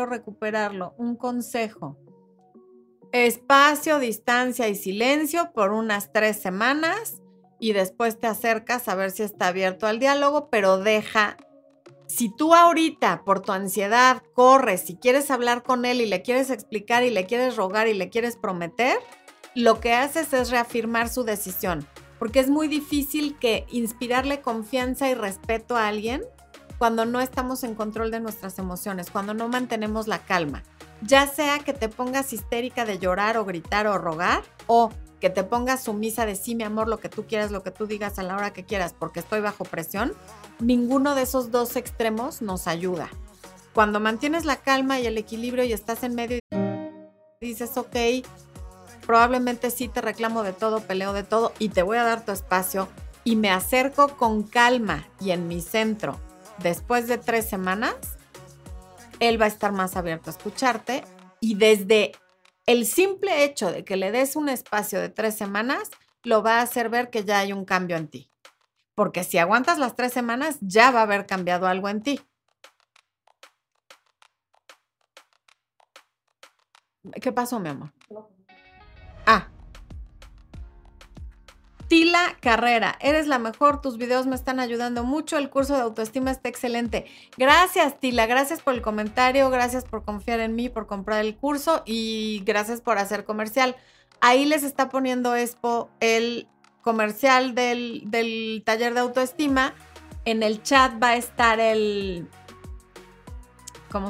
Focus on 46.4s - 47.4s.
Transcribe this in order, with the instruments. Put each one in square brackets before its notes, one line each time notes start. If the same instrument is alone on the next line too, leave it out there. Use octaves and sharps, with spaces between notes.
[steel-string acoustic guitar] A#2 G3 D#4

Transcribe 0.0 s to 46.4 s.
recuperarlo. Un consejo. Espacio, distancia y silencio por unas tres semanas y después te acercas a ver si está abierto al diálogo, pero deja si tú ahorita por tu ansiedad corres, si quieres hablar con él y le quieres explicar y le quieres rogar y le quieres prometer, lo que haces es reafirmar su decisión, porque es muy difícil que inspirarle confianza y respeto a alguien cuando no estamos en control de nuestras emociones, cuando no mantenemos la calma. Ya sea que te pongas histérica de llorar o gritar o rogar, o que te pongas sumisa de sí, mi amor, lo que tú quieras, lo que tú digas a la hora que quieras, porque estoy bajo presión, ninguno de esos dos extremos nos ayuda. Cuando mantienes la calma y el equilibrio y estás en medio y